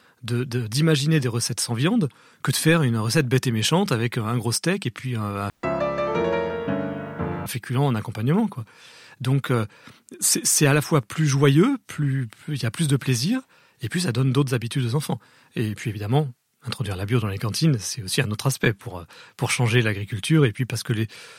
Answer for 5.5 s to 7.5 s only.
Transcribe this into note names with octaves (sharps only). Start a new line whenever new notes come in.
C#2 C#3 F3 E5
D5
D5
A4
F2 E3 A3 A#4
C#5
A#4
A#4
G2 D3 A3 C#4
G1 F2 D3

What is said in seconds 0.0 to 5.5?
d'imaginer de, des recettes sans viande que de faire une recette bête et méchante avec un gros steak et puis un,